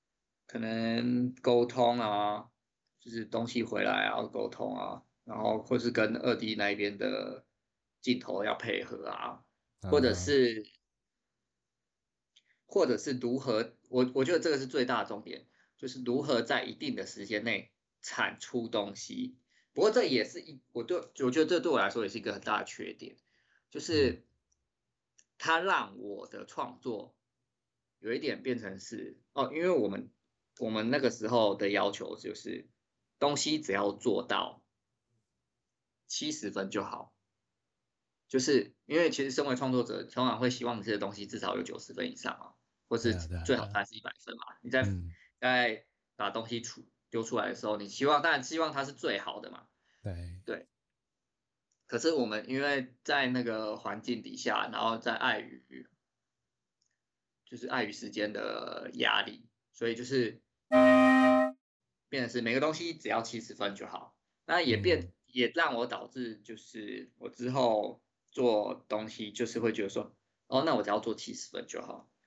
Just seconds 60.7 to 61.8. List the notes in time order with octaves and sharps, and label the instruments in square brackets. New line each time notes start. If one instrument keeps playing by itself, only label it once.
[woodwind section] C4 D#5